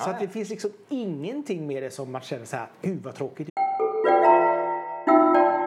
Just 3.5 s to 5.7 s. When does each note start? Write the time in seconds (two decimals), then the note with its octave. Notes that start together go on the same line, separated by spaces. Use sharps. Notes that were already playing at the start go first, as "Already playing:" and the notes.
3.57 G5
3.80 A4
4.04 F4 B4 D5 F5 G5
4.22 E5 F5 A#5 C6
5.07 D#4 F4 E5 G5 E6
5.34 D5 G5 A5 C6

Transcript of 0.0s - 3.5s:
Så det finns liksom ingenting med det som man känner så här, gud vad tråkigt.